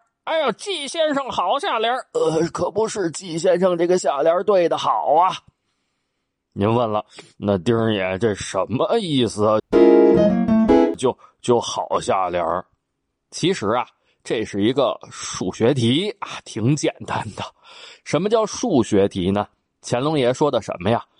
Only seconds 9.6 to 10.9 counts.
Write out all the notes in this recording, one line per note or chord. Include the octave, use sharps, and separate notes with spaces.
G#3 C#4 E4 F4 G#4 A#4
F3 G#3 D#5
F#3 A#3
A3
C4 D4 E4 G#4 A4 B4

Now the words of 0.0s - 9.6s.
哎呦，季先生好下联呃，可不是季先生这个下联对的好啊。您问了，那丁爷这什么意思啊？